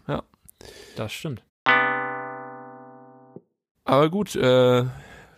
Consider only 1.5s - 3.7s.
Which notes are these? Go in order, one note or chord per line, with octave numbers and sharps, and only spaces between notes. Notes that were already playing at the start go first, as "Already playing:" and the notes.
C3 B3 D4